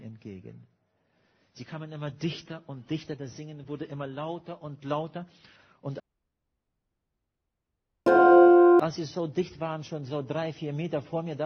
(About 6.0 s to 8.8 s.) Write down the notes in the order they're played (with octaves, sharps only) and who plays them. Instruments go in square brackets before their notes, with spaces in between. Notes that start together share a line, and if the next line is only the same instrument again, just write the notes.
[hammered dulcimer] F4 C5 F#5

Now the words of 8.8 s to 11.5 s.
als sie so dicht waren, schon so drei, vier Meter vor mir,